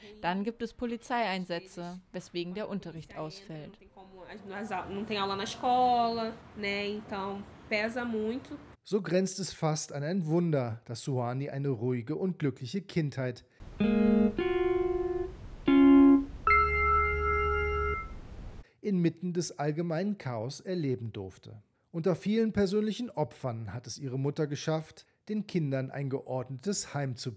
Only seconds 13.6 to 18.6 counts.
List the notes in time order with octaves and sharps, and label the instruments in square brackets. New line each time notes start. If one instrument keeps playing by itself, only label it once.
[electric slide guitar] G#3 A#3
F4 F#4
C#4 F4
[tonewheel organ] D2 G#4 F6 [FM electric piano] E6 C7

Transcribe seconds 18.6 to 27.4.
inmitten des allgemeinen Chaos erleben durfte. Unter vielen persönlichen Opfern hat es ihre Mutter geschafft, den Kindern ein geordnetes Heim zu